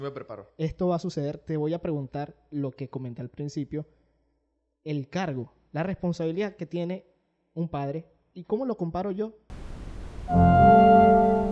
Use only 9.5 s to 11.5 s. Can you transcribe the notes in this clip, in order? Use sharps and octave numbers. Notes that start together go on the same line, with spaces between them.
F1 F2 F5
G3 A3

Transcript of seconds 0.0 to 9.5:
me preparo. Esto va a suceder. Te voy a preguntar lo que comenté al principio. El cargo, la responsabilidad que tiene un padre y cómo lo comparo yo